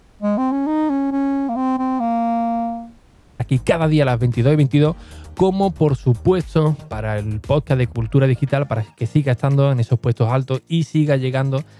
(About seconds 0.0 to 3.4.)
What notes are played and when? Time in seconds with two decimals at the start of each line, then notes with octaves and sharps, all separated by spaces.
0.22 G#3
0.38 C4
0.52 C#4
0.67 D#4
0.90 C#4
1.11 C#4
1.49 A#3
1.56 C4
1.78 C4
2.00 A#3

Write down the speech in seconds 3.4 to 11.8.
aquí cada día a las 22 y 22, como por supuesto para el podcast de cultura digital, para que siga estando en esos puestos altos y siga llegando